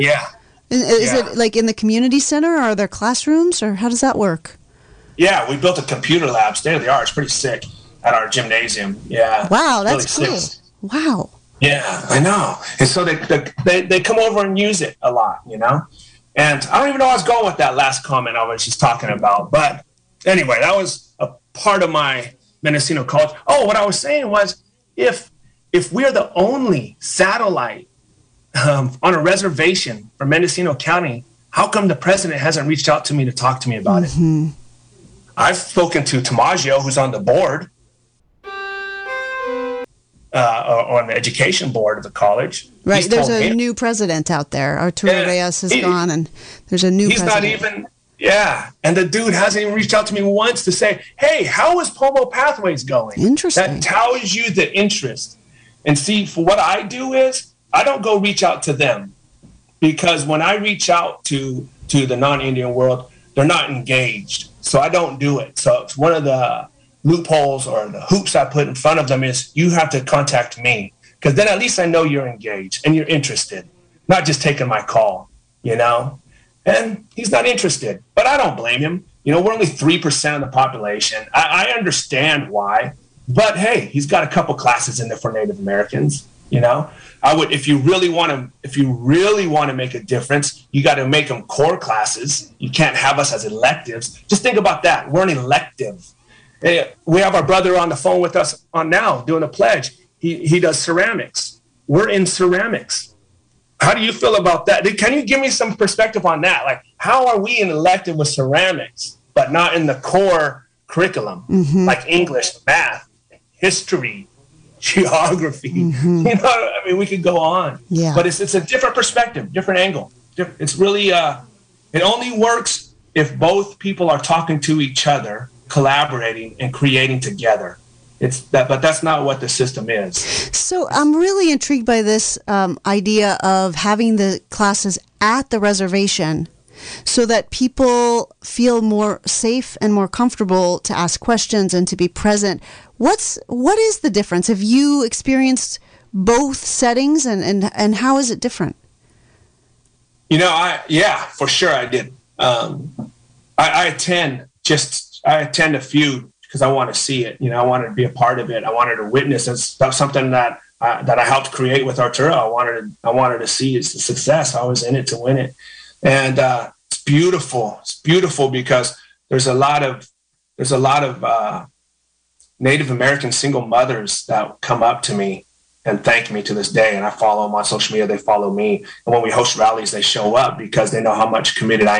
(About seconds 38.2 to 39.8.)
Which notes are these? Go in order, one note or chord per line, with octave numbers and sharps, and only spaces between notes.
G4
C5
C4 B4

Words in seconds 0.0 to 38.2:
Yeah. Is, is yeah. it like in the community center? Or are there classrooms, or how does that work? Yeah, we built a computer lab, state of the art. It's pretty sick at our gymnasium. Yeah. Wow, that's really cool. Sick. Wow. Yeah, I know. And so they, they they come over and use it a lot, you know. And I don't even know where I was going with that last comment I was just talking about. But anyway, that was a part of my Mendocino College. Oh, what I was saying was if if we're the only satellite um, on a reservation for Mendocino County, how come the president hasn't reached out to me to talk to me about mm-hmm. it? I've spoken to Tomaggio, who's on the board,